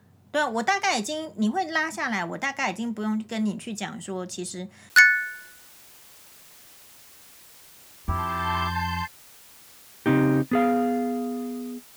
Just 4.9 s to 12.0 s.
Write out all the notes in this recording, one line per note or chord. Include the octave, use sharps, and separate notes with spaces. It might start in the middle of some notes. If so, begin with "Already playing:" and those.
F#6 A6 C#7
F2 E4 G4 A5 C6 G6
C#3 C4 D#4 G4
B3 G#4 F5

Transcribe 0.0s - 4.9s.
对，我大概已经你会拉下来，我大概已经不用跟你去讲说，其实